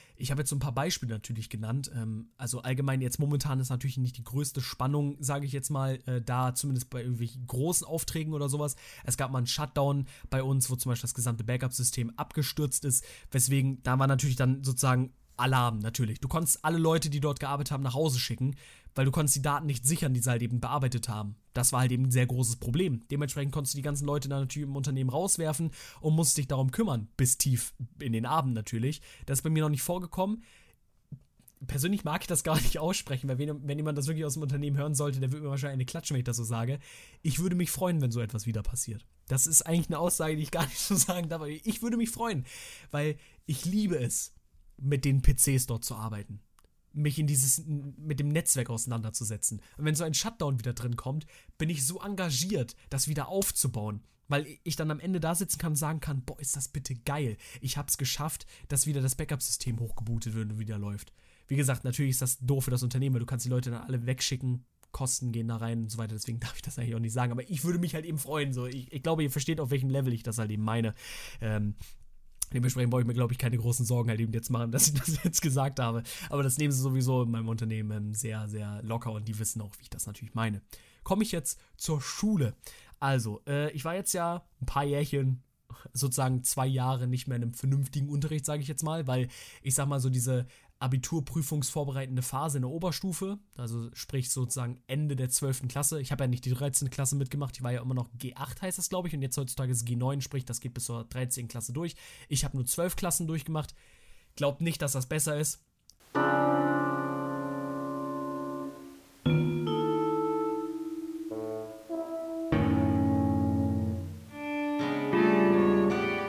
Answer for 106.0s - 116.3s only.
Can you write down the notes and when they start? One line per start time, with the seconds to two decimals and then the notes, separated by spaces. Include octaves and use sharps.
106.15 C#3 F3 C4 D4
109.26 D#3 A#3 B3 F4
109.67 D#4 E4 A4
111.31 A2
111.90 E4
112.52 F#2 A2 D#3 C#4
114.31 D4
114.79 C#3 G#3 B3
115.13 G3 A3 F4 G#4 A4 A5
115.48 E2 G#2 C#5
115.90 A2 B3 G4 D5 F#5